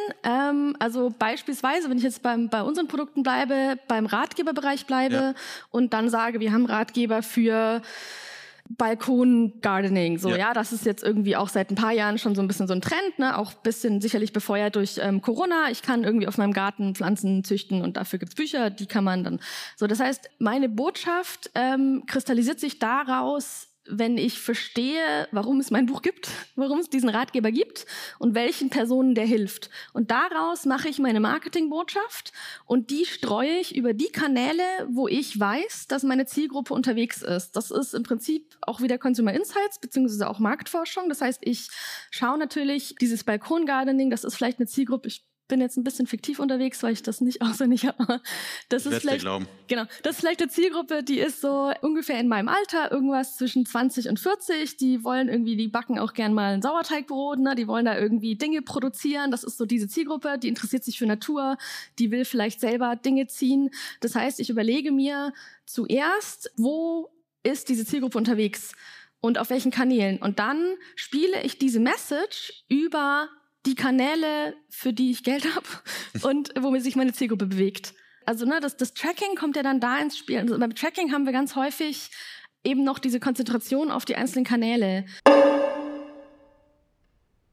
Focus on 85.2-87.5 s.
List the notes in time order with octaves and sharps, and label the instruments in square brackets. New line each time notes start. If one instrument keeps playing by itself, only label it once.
[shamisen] D4 C#5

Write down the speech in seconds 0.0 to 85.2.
ähm, also beispielsweise, wenn ich jetzt beim, bei unseren Produkten bleibe, beim Ratgeberbereich bleibe ja. und dann sage, wir haben Ratgeber für Balkon Gardening, so ja. ja, das ist jetzt irgendwie auch seit ein paar Jahren schon so ein bisschen so ein Trend, ne, auch bisschen sicherlich befeuert durch ähm, Corona. Ich kann irgendwie auf meinem Garten Pflanzen züchten und dafür gibt's Bücher, die kann man dann. So, das heißt, meine Botschaft ähm, kristallisiert sich daraus, wenn ich verstehe, warum es mein Buch gibt, warum es diesen Ratgeber gibt und welchen Personen der hilft. Und daraus mache ich meine Marketingbotschaft und die streue ich über die Kanäle, wo ich weiß, dass meine Zielgruppe unterwegs ist. Das ist im Prinzip auch wieder Consumer Insights beziehungsweise auch Marktforschung. Das heißt, ich schaue natürlich dieses Balkongardening, das ist vielleicht eine Zielgruppe, ich bin jetzt ein bisschen fiktiv unterwegs, weil ich das nicht auswendig habe. Das ist vielleicht, genau, das ist vielleicht eine Zielgruppe, die ist so ungefähr in meinem Alter, irgendwas zwischen 20 und 40. Die wollen irgendwie, die backen auch gern mal ein Sauerteigbrot, ne? Die wollen da irgendwie Dinge produzieren. Das ist so diese Zielgruppe, die interessiert sich für Natur, die will vielleicht selber Dinge ziehen. Das heißt, ich überlege mir zuerst, wo ist diese Zielgruppe unterwegs? und auf welchen Kanälen. Und dann spiele ich diese Message über die Kanäle, für die ich Geld habe und womit sich meine Zielgruppe bewegt. Also ne, das, das Tracking kommt ja dann da ins Spiel. Also beim Tracking haben wir ganz häufig eben noch diese Konzentration auf die einzelnen Kanäle.